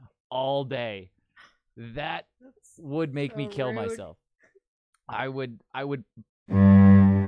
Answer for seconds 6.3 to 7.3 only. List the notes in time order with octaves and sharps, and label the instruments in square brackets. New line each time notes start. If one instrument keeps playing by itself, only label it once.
[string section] G2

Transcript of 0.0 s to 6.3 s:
all day. That That's would make me kill rude. myself. I would i would